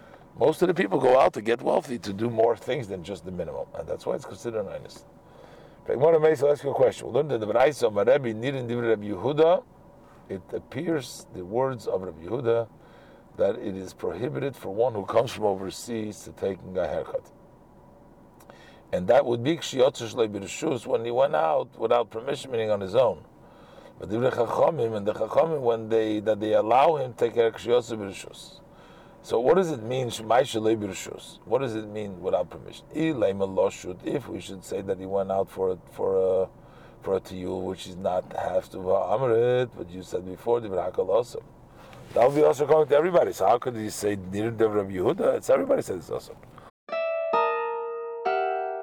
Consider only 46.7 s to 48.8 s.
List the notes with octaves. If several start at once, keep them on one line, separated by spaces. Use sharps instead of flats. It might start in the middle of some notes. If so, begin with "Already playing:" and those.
D5 E5
A#4 A5 A#5 D#6
G4 E5 F#5 F6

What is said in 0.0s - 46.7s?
most of the people go out to get wealthy to do more things than just the minimum, and that's why it's considered an Gemara may ask you a question. We'll learn that the Baraisa Rabbi Nirin Rabbi Yehuda. It appears the words of Rabbi Yehuda that it is prohibited for one who comes from overseas to taking a haircut. And that would be when he went out without permission, meaning on his own. But the Chachamim and the Chachamim when they that they allow him to take a haircut so what does it mean? What does it mean without permission? If we should say that he went out for a, for a for a tiyul, which is not have to amrit, but you said before the also. That will be also going to everybody. So how could you say nir dev Rabbi Yehuda? It's everybody says it's also.